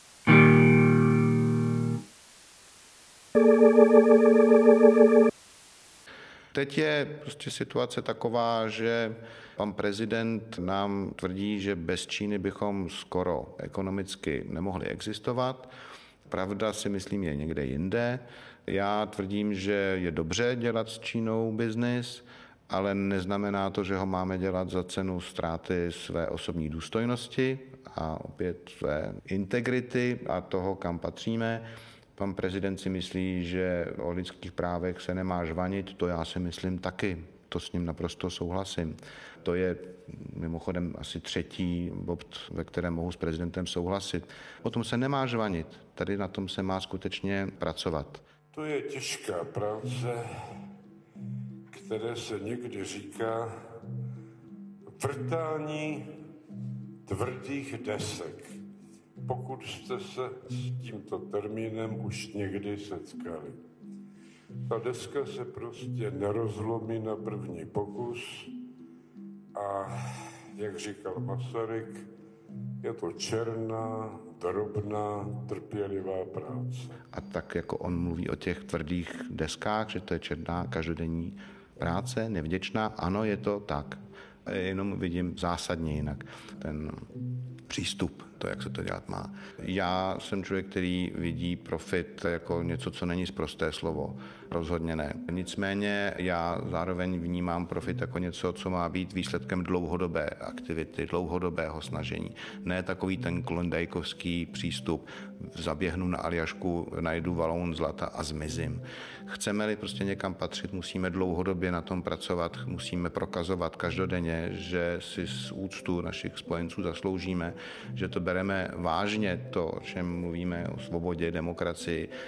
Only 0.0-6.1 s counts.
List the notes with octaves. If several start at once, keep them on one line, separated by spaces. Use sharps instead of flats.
A#2 D#3 F#3 G3
A#3 G#4 A4 D5